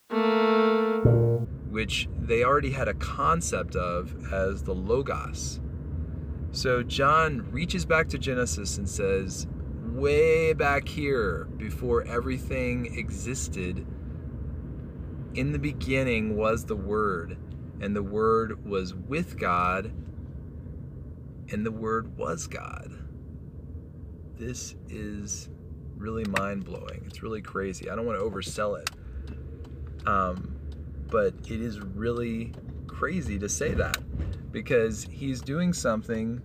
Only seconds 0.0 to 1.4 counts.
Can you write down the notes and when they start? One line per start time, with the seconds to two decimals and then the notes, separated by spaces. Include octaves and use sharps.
0.11 A3 A#3
1.05 A#2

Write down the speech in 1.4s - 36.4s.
which they already had a concept of as the Logos. So John reaches back to Genesis and says, way back here, before everything existed, in the beginning was the Word, and the Word was with God, and the Word was God. This is really mind blowing. It's really crazy. I don't want to oversell it. Um, but it is really crazy to say that because he's doing something